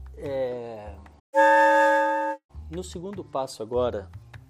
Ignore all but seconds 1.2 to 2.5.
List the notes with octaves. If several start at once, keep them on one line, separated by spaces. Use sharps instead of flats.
D#4 C#5 A5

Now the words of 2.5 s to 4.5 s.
no segundo passo agora,